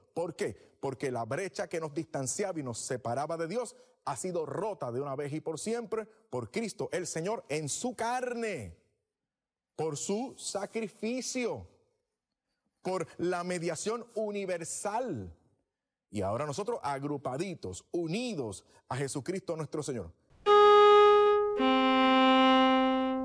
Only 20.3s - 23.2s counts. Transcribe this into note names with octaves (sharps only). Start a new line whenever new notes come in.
G#4
C4